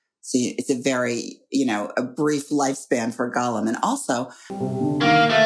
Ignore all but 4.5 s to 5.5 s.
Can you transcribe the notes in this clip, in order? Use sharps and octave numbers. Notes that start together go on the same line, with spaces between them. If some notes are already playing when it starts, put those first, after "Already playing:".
Already playing: G3 C4
C3
D3
D#3 A#3
A3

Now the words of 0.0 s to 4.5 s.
So it's a very, you know, a brief lifespan for golem. And also,